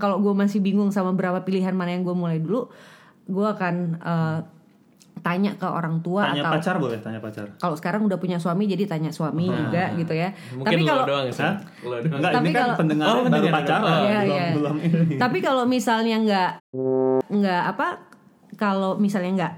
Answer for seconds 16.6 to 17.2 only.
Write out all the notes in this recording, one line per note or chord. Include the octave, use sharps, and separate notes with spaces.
C3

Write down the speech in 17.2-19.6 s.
nggak apa kalau misalnya nggak